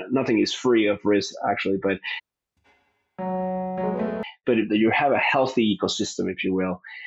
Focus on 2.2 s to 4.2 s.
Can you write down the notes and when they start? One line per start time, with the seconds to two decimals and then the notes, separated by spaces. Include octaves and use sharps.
3.18 F#3
3.77 F#3
3.83 G#3
3.94 B3
3.99 A3